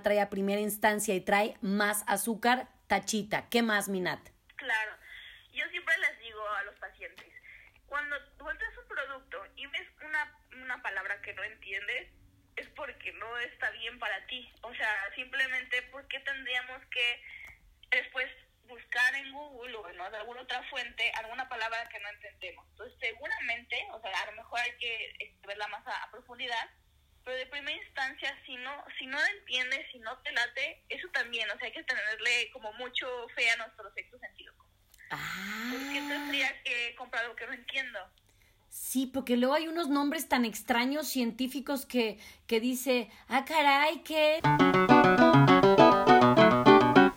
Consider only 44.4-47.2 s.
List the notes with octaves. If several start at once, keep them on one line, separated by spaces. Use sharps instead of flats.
D3
F#3 C#4
F#3
B3 D4 F#4
F#3
B3 E4
C#3
F#3 C#4 F#4
G3
B3 E4 A4
G3
B3 F#4 A4
B2
F#3 A3 E4
B2
A3 D4 G4
B2
G3 C#4 F#4